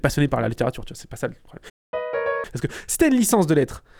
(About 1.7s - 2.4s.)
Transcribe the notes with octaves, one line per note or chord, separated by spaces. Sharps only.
B4 D#5
A#4 C#5
C#5